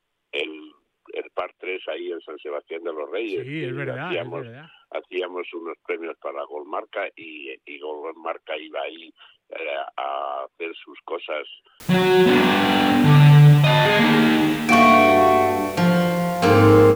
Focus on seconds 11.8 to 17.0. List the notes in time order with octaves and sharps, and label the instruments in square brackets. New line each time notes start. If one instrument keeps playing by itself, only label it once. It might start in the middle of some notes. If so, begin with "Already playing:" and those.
[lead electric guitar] F#3 F#4
B3 D4
D3
D#5 A5
G#4 D#5
A#3 D#4
[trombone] G2 [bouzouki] A3 F#4 [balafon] A#3 F5 [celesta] C#6 D7
[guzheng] F3
G#2 A#3 C4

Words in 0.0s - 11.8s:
el, el par 3 ahí en San Sebastián de los Reyes. Sí, es verdad, es hacíamos- verdad. hacíamos unos premios para Golmarca y, y Golmarca iba ahí eh, a hacer sus cosas